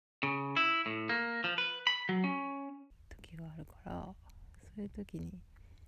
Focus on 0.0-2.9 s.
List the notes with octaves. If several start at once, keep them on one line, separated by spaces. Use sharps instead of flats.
C#3
E4
A2
A#3
F3
B4
B5
F#3
C#4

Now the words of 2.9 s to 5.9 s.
時があるからそういう時に